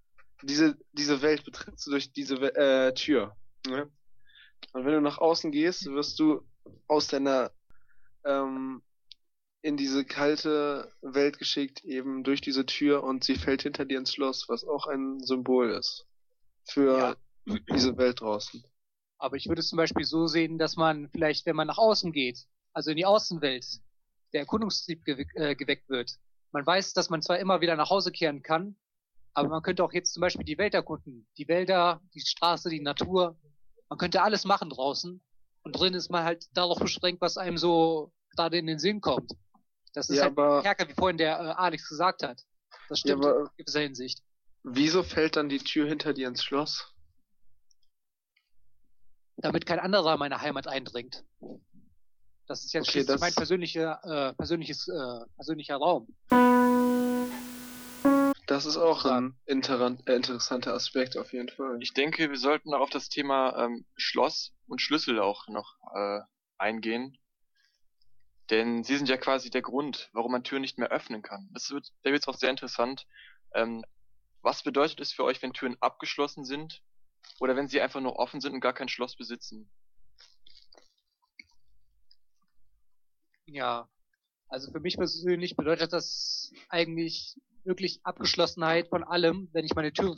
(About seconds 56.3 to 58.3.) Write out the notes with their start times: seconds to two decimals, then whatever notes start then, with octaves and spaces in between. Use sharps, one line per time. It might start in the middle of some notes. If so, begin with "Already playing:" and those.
56.32 B3
58.05 C#4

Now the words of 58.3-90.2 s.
Das ist auch ein äh, interessanter Aspekt auf jeden Fall. Ich denke, wir sollten auch auf das Thema ähm, Schloss und Schlüssel auch noch äh, eingehen. Denn sie sind ja quasi der Grund, warum man Türen nicht mehr öffnen kann. Das wird, da wird es auch sehr interessant. Ähm, was bedeutet es für euch, wenn Türen abgeschlossen sind oder wenn sie einfach nur offen sind und gar kein Schloss besitzen? Ja. Also für mich persönlich bedeutet das eigentlich wirklich Abgeschlossenheit von allem, wenn ich meine Türen